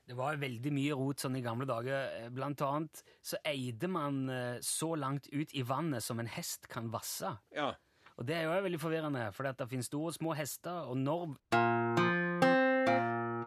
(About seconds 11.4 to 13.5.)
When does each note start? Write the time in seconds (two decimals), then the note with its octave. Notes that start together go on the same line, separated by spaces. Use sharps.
11.52 A#2
11.97 F3
12.42 C4
12.87 A#2